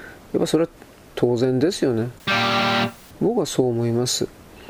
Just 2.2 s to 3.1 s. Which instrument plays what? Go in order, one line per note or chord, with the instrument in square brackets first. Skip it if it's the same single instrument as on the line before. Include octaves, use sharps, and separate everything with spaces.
[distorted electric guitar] A#2 G3